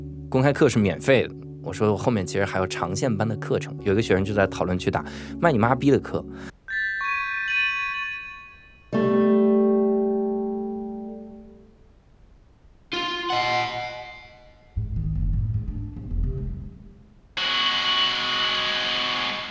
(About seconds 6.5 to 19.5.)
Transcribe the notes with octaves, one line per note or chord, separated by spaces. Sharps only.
G6 A6 B6
C#6 G#6 D#7
A6 D#7 F#7
G3 A3
F4
D#5 F#5
G#2
D#3
F#1
A2
G#2
D4
B1
E1
C3
G#3
G#3 F#4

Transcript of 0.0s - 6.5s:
公开课是免费的。我说我后面其实还有长线班的课程，有一个学生就在讨论区打卖你妈逼的课，